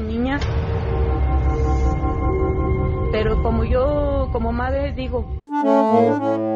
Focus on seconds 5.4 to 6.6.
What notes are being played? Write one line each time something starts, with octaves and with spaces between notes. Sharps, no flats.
D4
A3 C#4
A2 A#3
D4
A2 C#4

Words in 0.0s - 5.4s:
niña. Pero como yo, como madre, digo,